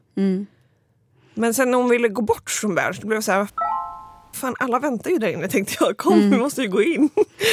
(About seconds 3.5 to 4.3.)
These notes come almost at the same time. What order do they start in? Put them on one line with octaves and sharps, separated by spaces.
E6 F5 G#5 A5 C6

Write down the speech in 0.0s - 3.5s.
Mm. Men sen när hon ville gå bort från Berns, då blev jag så här, vad